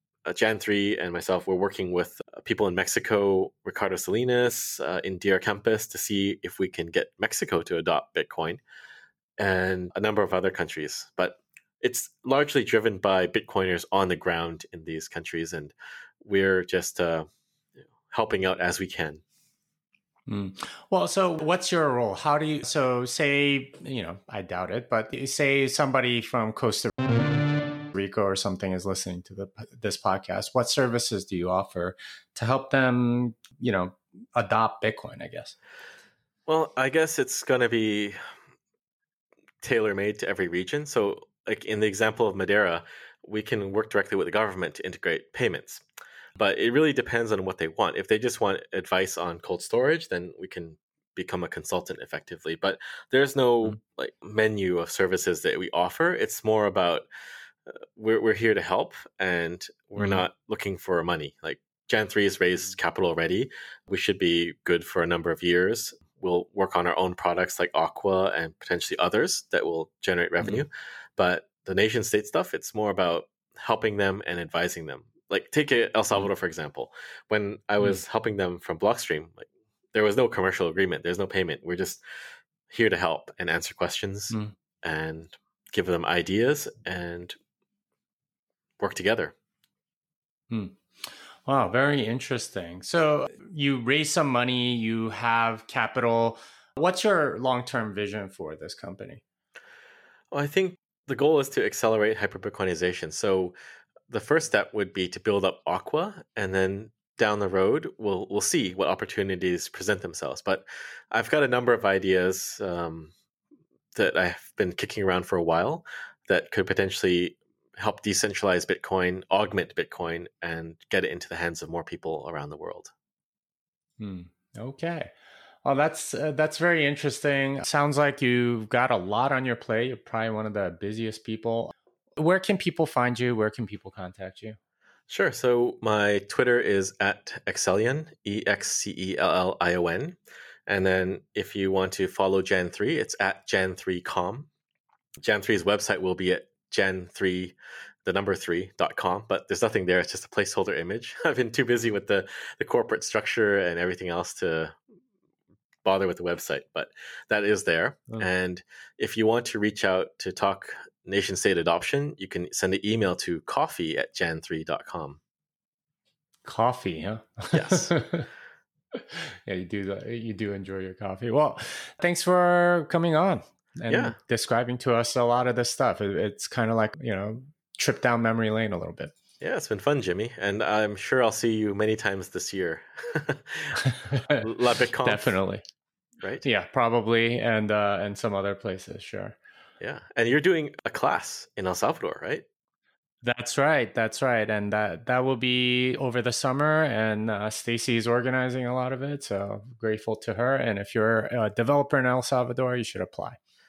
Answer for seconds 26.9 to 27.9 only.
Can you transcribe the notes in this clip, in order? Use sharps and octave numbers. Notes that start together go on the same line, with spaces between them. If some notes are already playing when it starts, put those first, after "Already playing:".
C3
A#2
D3